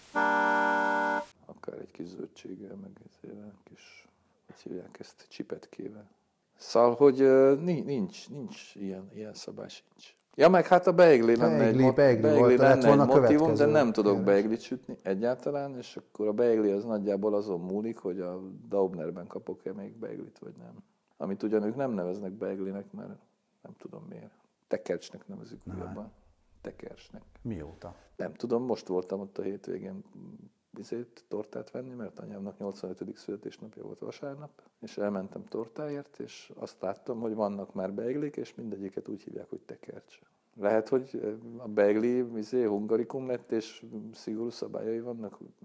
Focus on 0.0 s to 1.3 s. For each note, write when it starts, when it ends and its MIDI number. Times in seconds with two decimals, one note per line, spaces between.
0.15 1.18 55
0.15 1.18 58
0.15 1.18 62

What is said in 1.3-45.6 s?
Akár egy kis zöldséggel, meg ezével, kis, hogy hívják ezt, csipetkével. Szóval, hogy nincs, nincs ilyen, ilyen szabály sincs. Ja, meg hát a beigli lenne egy, Beigli, mo- beigli beigli volt, lenne egy motivum, de nem tudok beiglit sütni egyáltalán, és akkor a beigli az nagyjából azon múlik, hogy a Daubnerben kapok-e még beiglit, vagy nem. Amit ugyan ők nem neveznek beiglinek, mert nem tudom miért. Tekercsnek nevezik újabban. Tekercsnek. Mióta? Nem tudom, most voltam ott a hétvégén bizét, tortát venni, mert anyámnak 85. születésnapja volt vasárnap, és elmentem tortáért, és azt láttam, hogy vannak már beiglik, és mindegyiket úgy hívják, hogy tekercs. Lehet, hogy a beigli izé, hungarikum lett, és szigorú szabályai vannak.